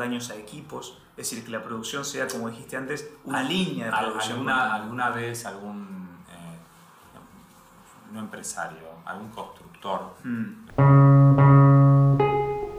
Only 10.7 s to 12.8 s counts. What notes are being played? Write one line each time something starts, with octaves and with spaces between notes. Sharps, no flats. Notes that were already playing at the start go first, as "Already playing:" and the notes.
C#3
C#3
G#4